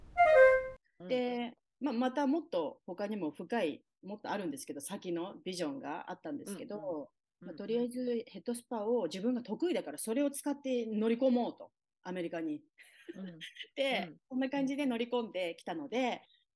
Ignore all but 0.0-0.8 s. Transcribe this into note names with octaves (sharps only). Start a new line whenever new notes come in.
F5
D#5
C5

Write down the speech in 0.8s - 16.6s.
うん、で、まあ、またもっと他にも深いもっとあるんですけど先のビジョンがあったんですけど、うんうん、まあ、とりあえずヘッドスパを自分が得意だからそれを使って乗り込もうと。アメリカに。うん、で、 うん、こんな感じで乗り込んできたので、